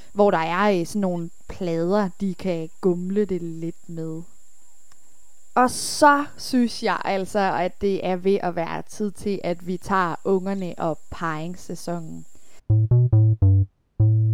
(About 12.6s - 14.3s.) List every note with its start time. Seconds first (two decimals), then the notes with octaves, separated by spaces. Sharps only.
12.70 A2
12.91 B2
13.13 A2
13.42 G2
14.00 A2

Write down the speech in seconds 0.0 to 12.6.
hvor der er øh, sådan nogle plader, de kan gumle det lidt med. Og så synes jeg altså, at det er ved at være tid til, at vi tager ungerne og paringssæsonen.